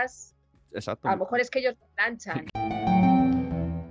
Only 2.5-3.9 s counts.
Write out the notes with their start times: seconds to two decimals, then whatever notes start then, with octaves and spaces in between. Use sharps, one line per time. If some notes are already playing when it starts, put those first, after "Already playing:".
2.55 A2 G5
2.71 A2 F#5
2.87 F#3 G5
3.03 C4 G5
3.19 E2
3.35 B2
3.51 E2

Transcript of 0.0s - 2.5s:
Exacto. A lo mejor es que ellos planchan.